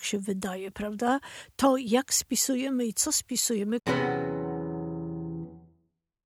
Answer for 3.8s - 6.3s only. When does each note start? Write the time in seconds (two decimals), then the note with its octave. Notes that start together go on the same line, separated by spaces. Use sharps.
3.87 E2 C3 F#3 B3 C#4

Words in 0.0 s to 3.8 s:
się wydaje, prawda? To, jak spisujemy i co spisujemy,